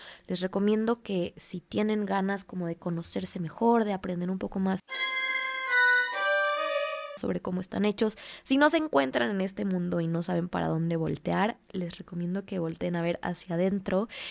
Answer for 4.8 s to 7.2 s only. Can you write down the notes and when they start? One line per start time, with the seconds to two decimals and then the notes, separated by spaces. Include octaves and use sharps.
4.91 C5 G#6 C7
5.68 B4 B5 A#6
6.14 D5 G5
6.57 D#5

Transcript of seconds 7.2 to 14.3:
sobre cómo están hechos, si no se encuentran en este mundo y no saben para dónde voltear, les recomiendo que volteen a ver hacia adentro